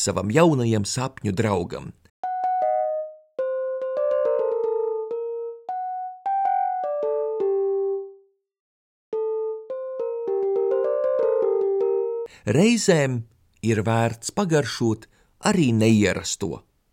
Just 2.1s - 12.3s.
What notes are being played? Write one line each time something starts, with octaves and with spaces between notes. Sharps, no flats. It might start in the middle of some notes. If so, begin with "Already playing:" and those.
F#5
F#5
D#5
C5
C5
D5
C5
A#4
A4
A#4
A4
A#4
F#5
G5
F#5
D5
A4
G4
A4
C5
A#4
G4
G4
A#4
C5
D5
C5
A#4
A4
G4
G4
A#4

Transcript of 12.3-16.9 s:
Reizēm ir vērts pagaršot arī neierasto,